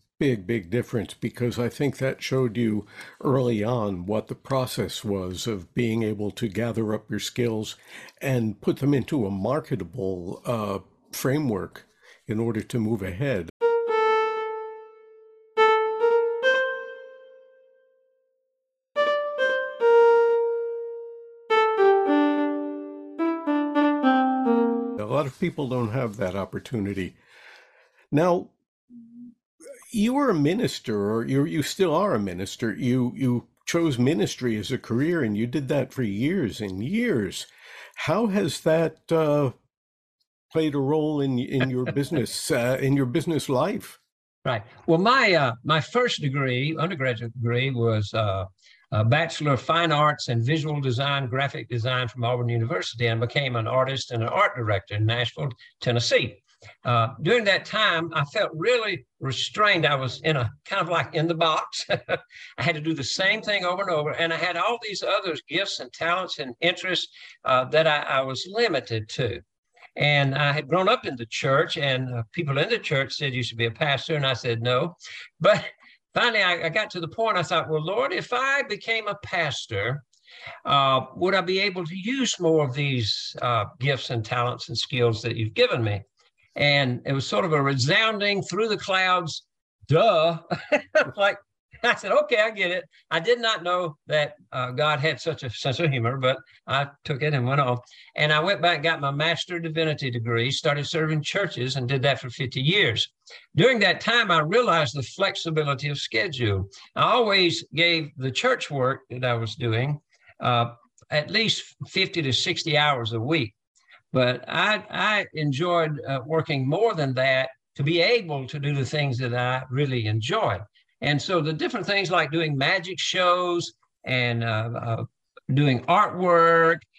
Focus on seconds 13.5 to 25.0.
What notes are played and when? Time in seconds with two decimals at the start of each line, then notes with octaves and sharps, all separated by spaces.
13.61 A#4
13.89 A4
15.57 A4
16.00 A#4
16.43 C5
18.96 D5
19.39 C5
19.80 A#4
21.50 A4
21.78 G4
22.06 D4
23.19 E4
23.47 D4
23.75 D4
24.03 C4
24.45 A#3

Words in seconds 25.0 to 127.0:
A lot of people don't have that opportunity. Now, you were a minister, or you you still are a minister. You you chose ministry as a career, and you did that for years and years. How has that uh, played a role in in your business uh, in your business life? Right. Well, my uh, my first degree, undergraduate degree, was uh, a Bachelor of Fine Arts and Visual Design, Graphic Design from Auburn University, and became an artist and an art director in Nashville, Tennessee. Uh, during that time, I felt really restrained. I was in a kind of like in the box. I had to do the same thing over and over. And I had all these other gifts and talents and interests uh, that I, I, was limited to. And I had grown up in the church, and uh, people in the church said you should be a pastor. And I said no. But finally, I, I got to the point I thought, well, Lord, if I became a pastor, uh, would I be able to use more of these uh, gifts and talents and skills that you've given me? And it was sort of a resounding through the clouds, duh. like, I said, okay, I get it. I did not know that uh, God had such a sense of humor, but I took it and went off. And I went back got my master divinity degree, started serving churches, and did that for 50 years. During that time, I realized the flexibility of schedule. I always gave the church work that I was doing uh, at least 50 to 60 hours a week. But I, I enjoyed uh, working more than that to be able to do the things that I really enjoy. And so the different things like doing magic shows and uh, uh, doing artwork